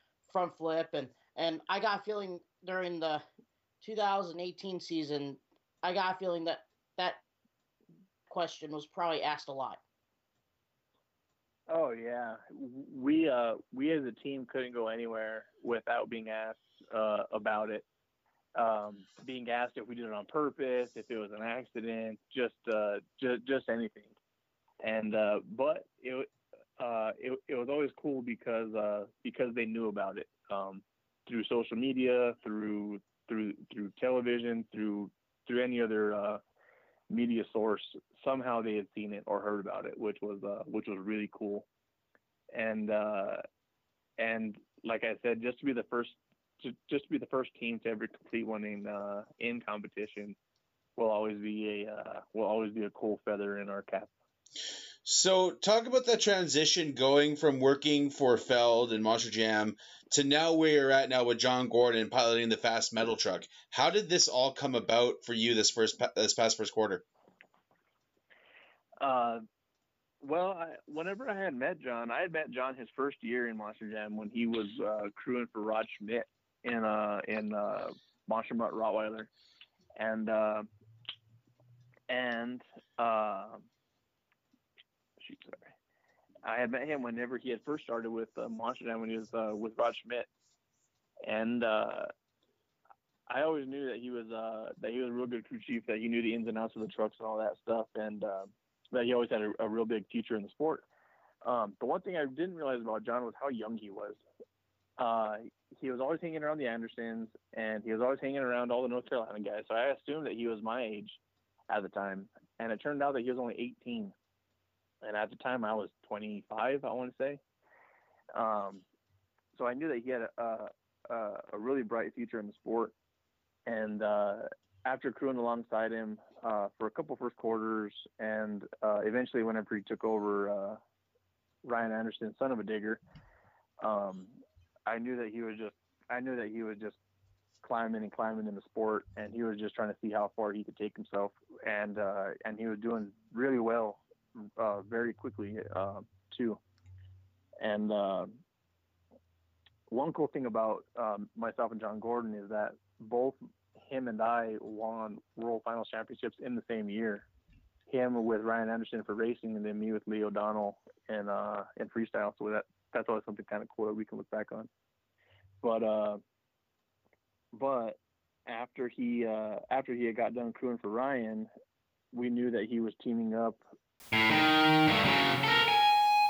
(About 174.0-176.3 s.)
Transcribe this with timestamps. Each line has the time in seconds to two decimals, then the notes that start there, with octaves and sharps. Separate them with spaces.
174.13 A2
174.31 D#3
174.87 G2 A3
175.05 C#3 F#3
175.44 A4 A#4
175.68 G#5